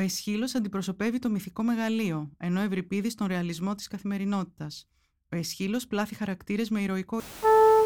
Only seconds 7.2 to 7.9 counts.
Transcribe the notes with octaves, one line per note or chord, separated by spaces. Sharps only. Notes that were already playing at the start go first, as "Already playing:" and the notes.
A4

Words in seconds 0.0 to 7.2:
Εσχύλος αντιπροσωπεύει το μυθικό μεγαλείο, ενώ Ευρυπίδη τον ρεαλισμό της καθημερινότητας. Ο Εσχύλος πλάθει χαρακτήρες με ηρωικό